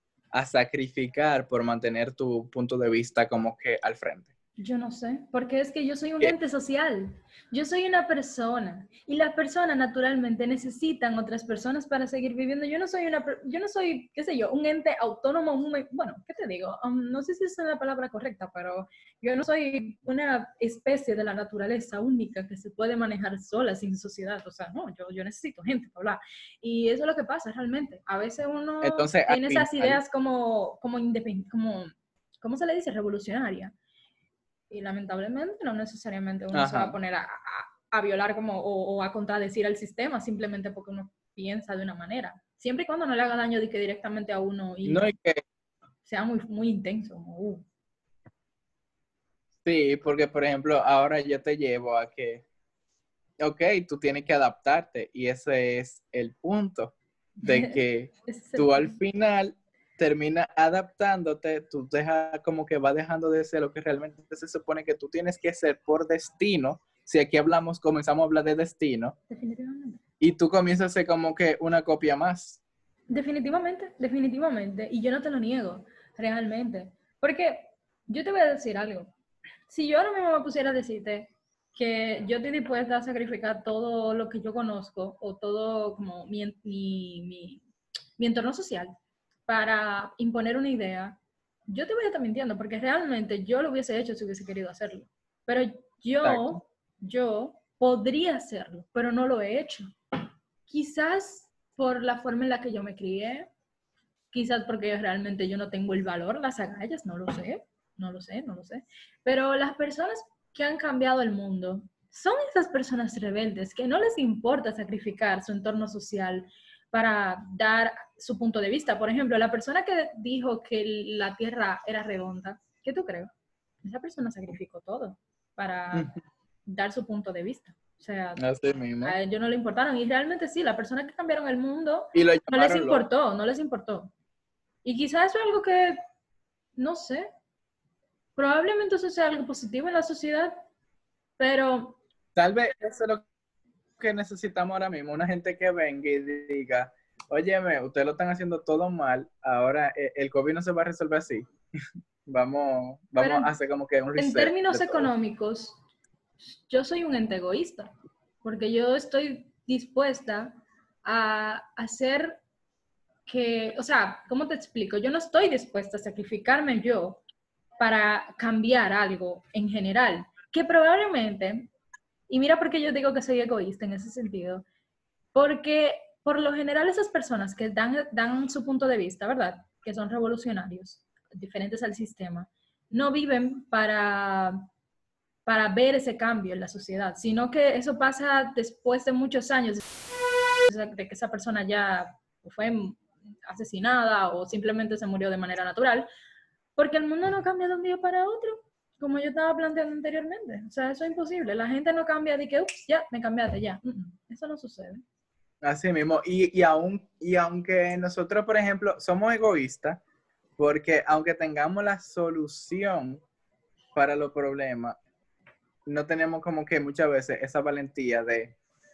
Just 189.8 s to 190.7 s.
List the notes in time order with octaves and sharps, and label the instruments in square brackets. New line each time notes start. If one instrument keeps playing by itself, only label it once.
[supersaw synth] B4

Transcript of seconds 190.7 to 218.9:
de que esa persona ya fue asesinada o simplemente se murió de manera natural, porque el mundo no cambia de un día para otro, como yo estaba planteando anteriormente. O sea, eso es imposible. La gente no cambia de que, ups, ya, me cambiaste, ya. Eso no sucede. Así mismo. Y, y, aún, y aunque nosotros, por ejemplo, somos egoístas, porque aunque tengamos la solución para los problemas, no tenemos como que muchas veces esa valentía de,